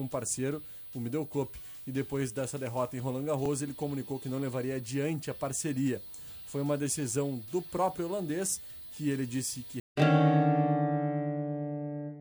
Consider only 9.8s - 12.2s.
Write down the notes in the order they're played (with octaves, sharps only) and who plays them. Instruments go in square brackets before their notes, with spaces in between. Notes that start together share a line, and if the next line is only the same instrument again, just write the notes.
[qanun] D3 D#3 C#4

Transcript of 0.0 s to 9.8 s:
o parceiro, o Middle Cup, e depois dessa derrota em Roland Garros, ele comunicou que não levaria adiante a parceria. Foi uma decisão do próprio holandês, que ele disse que